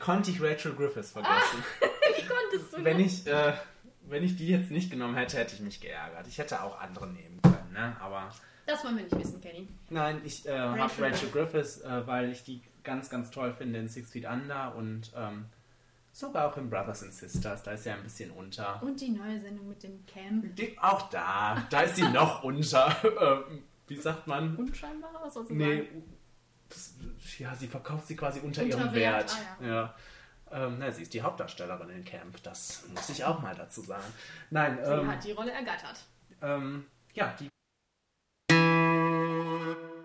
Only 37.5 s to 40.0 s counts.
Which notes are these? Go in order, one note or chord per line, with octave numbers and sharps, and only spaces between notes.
E3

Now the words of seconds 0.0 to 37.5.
konnte ich Rachel Griffiths vergessen? Wie konntest du wenn, ich, äh, wenn ich die jetzt nicht genommen hätte, hätte ich mich geärgert. Ich hätte auch andere nehmen können, ne? Aber Das wollen wir nicht wissen, Kenny. nein, ich äh, habe Rachel Griffiths, äh, weil ich die ganz, ganz toll finde in Six Feet Under und ähm, sogar auch in Brothers and Sisters. Da ist sie ein bisschen unter. Und die neue Sendung mit dem Cam. Die, auch da, da ist sie noch unter. ähm, wie sagt man? Unscheinbar, was sollst du Nee, sagen? ja, sie verkauft sie quasi unter, Unter ihrem Wert, Wert. ah, ja. Ähm, na, sie ist die Hauptdarstellerin in Camp, das muss ich auch mal dazu sagen. Nein, Sie ähm, hat die Rolle ergattert. ähm, ja, die